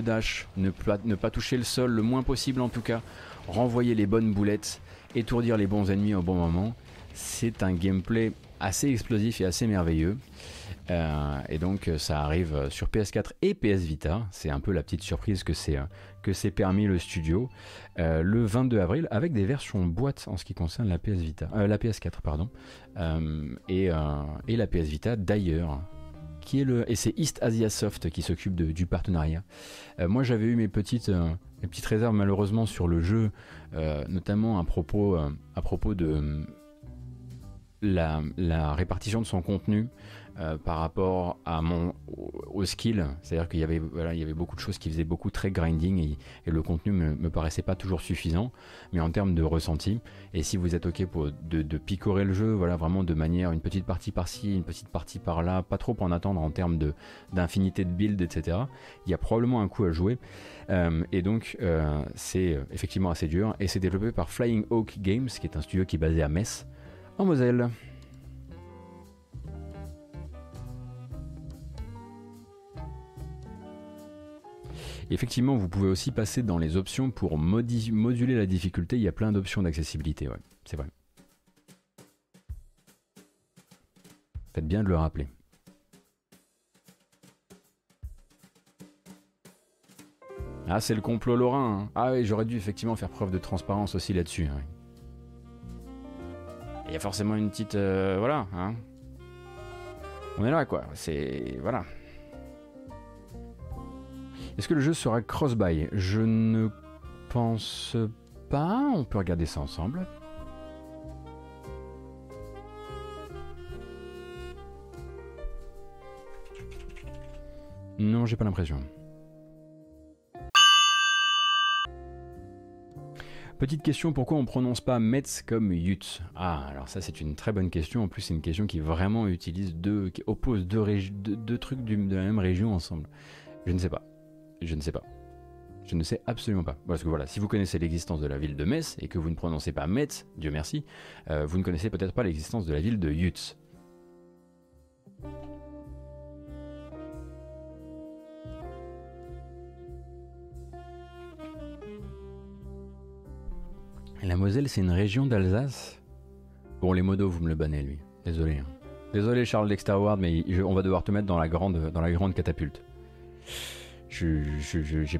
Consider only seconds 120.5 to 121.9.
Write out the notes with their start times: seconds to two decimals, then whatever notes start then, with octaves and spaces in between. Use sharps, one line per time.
120.55 D6 G6 F7 F#7